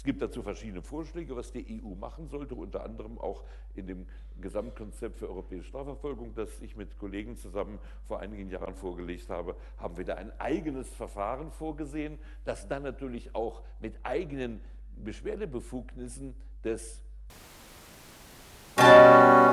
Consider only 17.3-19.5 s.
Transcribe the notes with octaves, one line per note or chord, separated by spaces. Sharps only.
B2 G3 C#4 F#4 G5 A5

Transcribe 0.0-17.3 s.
gibt dazu verschiedene Vorschläge, was die EU machen sollte, unter anderem auch in dem Gesamtkonzept für europäische Strafverfolgung, das ich mit Kollegen zusammen vor einigen Jahren vorgelegt habe, haben wir da ein eigenes Verfahren vorgesehen, das dann natürlich auch mit eigenen Beschwerdebefugnissen des